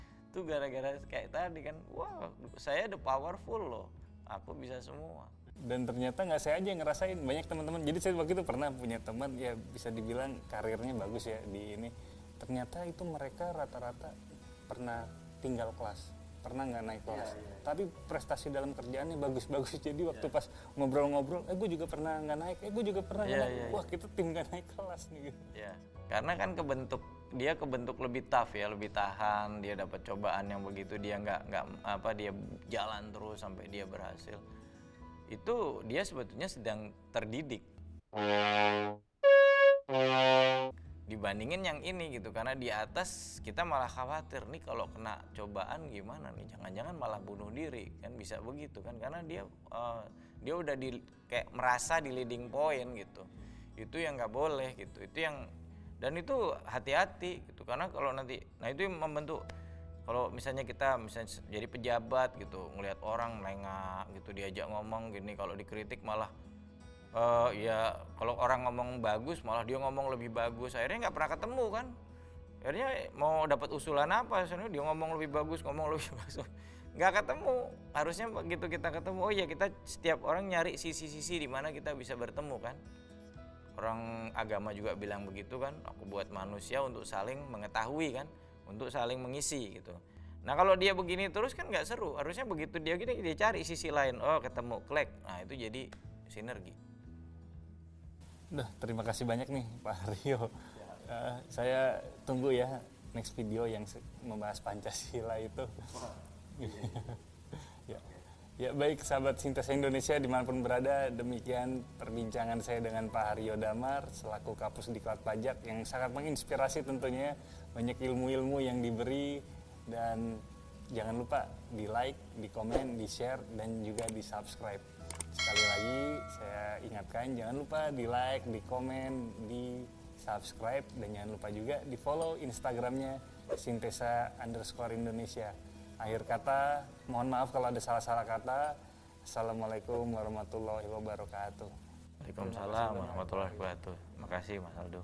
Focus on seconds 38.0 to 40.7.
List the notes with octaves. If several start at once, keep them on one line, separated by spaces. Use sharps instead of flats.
G#2
C#5
C3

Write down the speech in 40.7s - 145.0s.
dibandingin yang ini gitu. Karena di atas kita malah khawatir nih kalau kena cobaan gimana nih? Jangan-jangan malah bunuh diri. Kan bisa begitu kan? Karena dia uh, dia udah di kayak merasa di leading point gitu. Itu yang nggak boleh gitu. Itu yang dan itu hati-hati gitu. Karena kalau nanti nah itu yang membentuk kalau misalnya kita misalnya jadi pejabat gitu ngelihat orang nengak gitu diajak ngomong gini kalau dikritik malah uh, ya kalau orang ngomong bagus malah dia ngomong lebih bagus. Akhirnya nggak pernah ketemu kan? Akhirnya mau dapat usulan apa? Sebenarnya dia ngomong lebih bagus ngomong lebih bagus. Nggak ketemu. Harusnya begitu kita ketemu oh ya kita setiap orang nyari sisi-sisi di mana kita bisa bertemu kan? Orang agama juga bilang begitu kan? Aku buat manusia untuk saling mengetahui kan? Untuk saling mengisi gitu. Nah kalau dia begini terus kan nggak seru. Harusnya begitu dia gini dia cari sisi lain. Oh ketemu klik. Nah itu jadi sinergi Udah, terima kasih banyak nih Pak Rio. Uh, saya tunggu ya next video yang membahas Pancasila itu. ya. ya baik sahabat Sintes Indonesia di mana pun berada demikian perbincangan saya dengan Pak Haryo Damar selaku kapus diklat pajak yang sangat menginspirasi tentunya banyak ilmu-ilmu yang diberi dan jangan lupa di like, di komen, di share dan juga di subscribe. Sekali lagi saya ingatkan jangan lupa di like, di komen, di subscribe dan jangan lupa juga di follow Instagramnya Sintesa underscore Indonesia. Akhir kata, mohon maaf kalau ada salah-salah kata. Assalamualaikum warahmatullahi wabarakatuh. Waalaikumsalam warahmatullahi wabarakatuh. Terima kasih Mas Aldo.